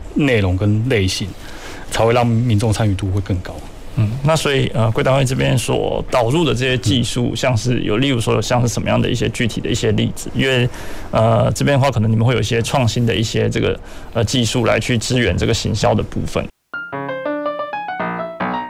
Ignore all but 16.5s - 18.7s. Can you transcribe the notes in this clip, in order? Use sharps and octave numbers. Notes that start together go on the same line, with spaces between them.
F6
C#3
C5
D4
D5
D5
G#5
F#5
A#1
E5
B1
A#5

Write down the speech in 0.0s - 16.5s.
内容跟类型，才会让民众参与度会更高。嗯，那所以呃，贵单位这边所导入的这些技术，像是有例如说像是什么样的一些具体的一些例子？因为呃这边的话，可能你们会有一些创新的一些这个呃技术来去支援这个行销的部分。